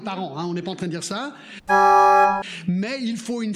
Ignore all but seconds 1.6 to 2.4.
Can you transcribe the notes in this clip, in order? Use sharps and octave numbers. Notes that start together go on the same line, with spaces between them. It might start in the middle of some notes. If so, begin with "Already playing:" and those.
G3 G#5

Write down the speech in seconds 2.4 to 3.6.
mais il faut une